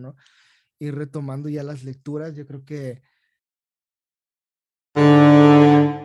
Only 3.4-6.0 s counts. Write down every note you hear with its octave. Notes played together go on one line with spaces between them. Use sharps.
G#2 D3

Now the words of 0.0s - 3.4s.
¿no? Ir retomando ya las lecturas. Yo creo que